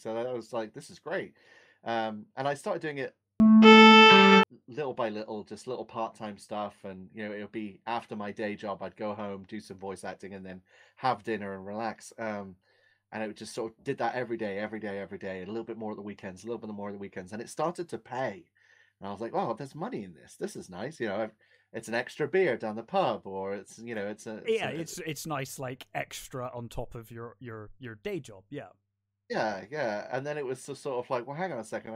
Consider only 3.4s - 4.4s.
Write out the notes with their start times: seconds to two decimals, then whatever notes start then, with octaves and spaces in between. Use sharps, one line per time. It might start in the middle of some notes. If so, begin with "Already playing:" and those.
Already playing: A3
3.64 A4
4.11 G3